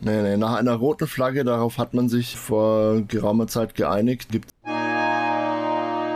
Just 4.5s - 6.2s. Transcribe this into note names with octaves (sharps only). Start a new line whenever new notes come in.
A#2 A#3 D#4 G#5